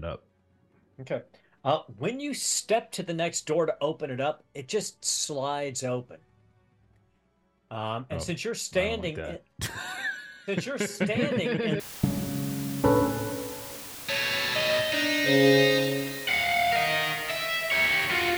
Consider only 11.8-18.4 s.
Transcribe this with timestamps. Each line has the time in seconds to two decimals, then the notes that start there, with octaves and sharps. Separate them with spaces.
12.03 C#3 F#3 G#3
12.84 D2 A2 C#4 D4 A4 B4
14.09 B2 A3 C#5
14.56 D#5
14.93 D4 D#4
15.26 C#3 C5
16.29 F5 F#5
16.72 A#4 D#5
17.30 E5
17.72 G4 C#5
18.11 F4 F#4